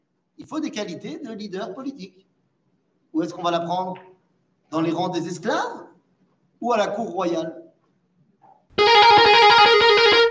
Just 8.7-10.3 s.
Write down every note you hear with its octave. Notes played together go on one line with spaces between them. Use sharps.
G#4
A#4
G#4
A#4
G#4
A#4
G#4
A#4
G#4
A#4
G#4
A#4
G#4
A#4
G#4
A#4
G#4
A#4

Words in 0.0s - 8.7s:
il faut des qualités de leader politique. Où est-ce qu'on va l'apprendre Dans les rangs des esclaves ou à la cour royale?